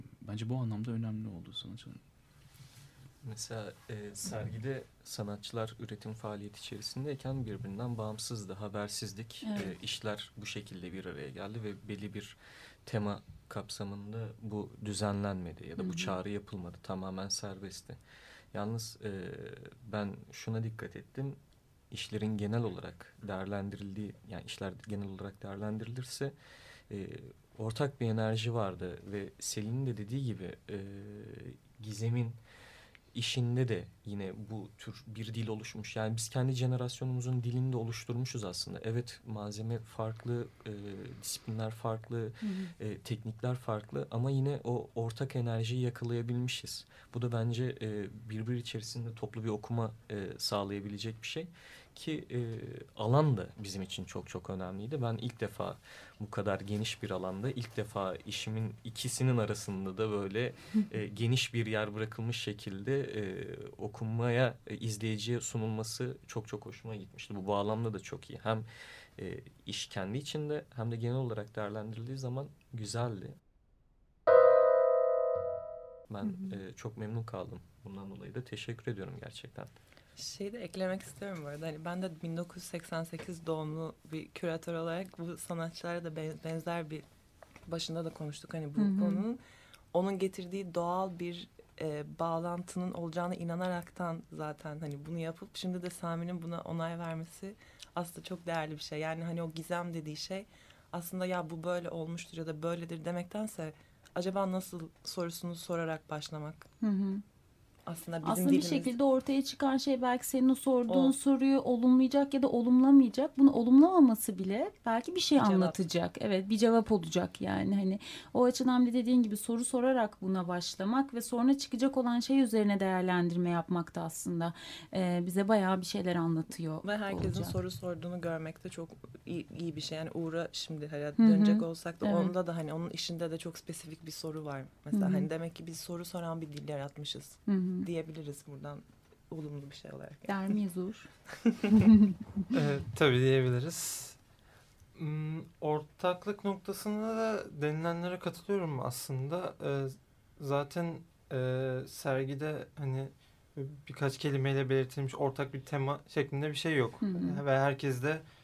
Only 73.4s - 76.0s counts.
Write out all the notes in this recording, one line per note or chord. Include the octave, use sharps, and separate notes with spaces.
B4 C5 D#5 E5